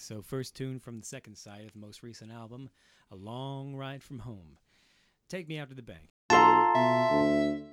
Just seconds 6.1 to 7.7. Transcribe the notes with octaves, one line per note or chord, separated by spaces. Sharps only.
B1 F4 A4 A5 A#5 C6
B2 E5
D2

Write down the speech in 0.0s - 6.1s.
So, first tune from the second side of the most recent album, A Long Ride from Home. Take Me Out to the Bank.